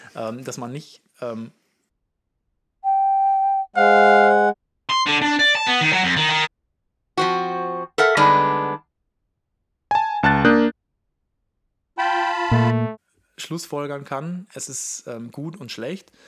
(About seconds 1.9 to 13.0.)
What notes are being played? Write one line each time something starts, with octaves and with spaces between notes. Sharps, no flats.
G5
G#3 C5 F5 F#5
C6
D3
D4
D5
A5
B3
D#3
F#3
F2
D#3
D#3
F3 C4 F#4
A4 A#4 E5 F#5
D3 G3 G#3 B3 D4 D#4
G#5 A5
C#2 A5 F#6 A6
A#3 D4 D#6 F#6 G6
F4 G5 A5 B5
A#2 A3